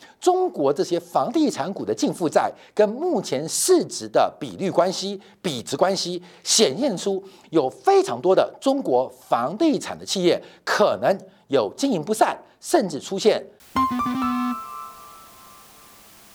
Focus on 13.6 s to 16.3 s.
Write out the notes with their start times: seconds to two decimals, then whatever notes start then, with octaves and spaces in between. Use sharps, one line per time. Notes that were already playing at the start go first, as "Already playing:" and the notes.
13.76 C4 C6
13.91 B3
13.99 D6
14.06 B3
14.15 C4
14.22 B3 E6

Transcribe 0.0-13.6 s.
中国这些房地产股的净负债跟目前市值的比率关系、比值关系，显现出有非常多的中国房地产的企业可能有经营不善，甚至出现